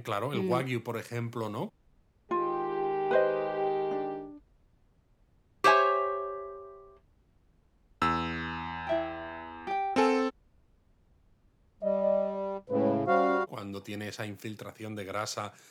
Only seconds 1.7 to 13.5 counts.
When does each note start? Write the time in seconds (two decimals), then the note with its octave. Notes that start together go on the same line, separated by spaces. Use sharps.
2.31 D#3 G#3 F4 G4
3.11 B4 C5 D#5
3.91 D4
5.64 G4 C5 C#5 E5 G#5
8.02 E2 E6
8.87 E4 E5 G5
9.67 G4 G5
9.96 C4 A4 A#4 F#5 G#5
11.83 G3 D5 D#5
12.70 A2 C#3 G#3 B4
13.07 G3 C#4 F#4 C5 F5